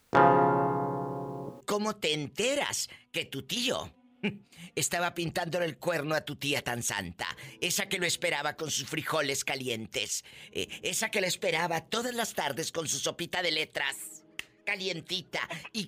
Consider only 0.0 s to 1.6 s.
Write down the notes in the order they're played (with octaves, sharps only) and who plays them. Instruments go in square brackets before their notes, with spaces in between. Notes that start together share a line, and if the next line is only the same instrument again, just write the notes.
[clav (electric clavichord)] B1 C#3 F3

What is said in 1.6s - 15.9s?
¿Cómo te enteras que tu tío estaba pintándole el cuerno a tu tía tan santa? Esa que lo esperaba con sus frijoles calientes. Eh, esa que lo esperaba todas las tardes con su sopita de letras. Calientita y